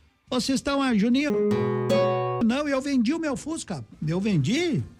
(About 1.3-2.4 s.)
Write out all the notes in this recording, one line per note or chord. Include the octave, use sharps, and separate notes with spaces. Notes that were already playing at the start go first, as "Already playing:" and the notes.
Already playing: G#3
B2
B3 C#5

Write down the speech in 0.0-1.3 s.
Vocês estão, ah, Juninho?